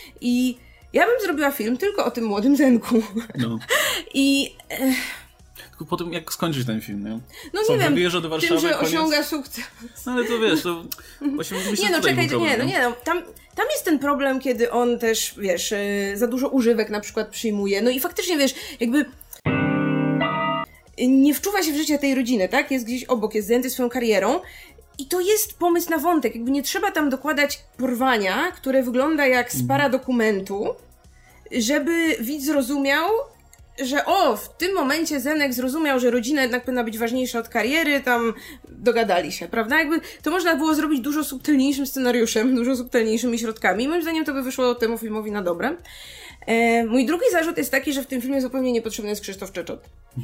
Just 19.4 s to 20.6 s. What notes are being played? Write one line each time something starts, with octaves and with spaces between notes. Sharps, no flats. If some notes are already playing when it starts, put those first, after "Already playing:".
D#3 G3 C4 D4
E5 A#5 D6 D#6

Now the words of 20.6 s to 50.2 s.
nie wczuwa się w życie tej rodziny, tak? Jest gdzieś obok, jest zajęty swoją karierą i to jest pomysł na wątek, jakby nie trzeba tam dokładać porwania, które wygląda jak z para dokumentu, żeby widz zrozumiał, że o, w tym momencie Zenek zrozumiał, że rodzina jednak powinna być ważniejsza od kariery, tam dogadali się, prawda? Jakby to można było zrobić dużo subtelniejszym scenariuszem, dużo subtelniejszymi środkami. Moim zdaniem to by wyszło temu filmowi na dobre. E, mój drugi zarzut jest taki, że w tym filmie zupełnie niepotrzebny jest Krzysztof Czeczot.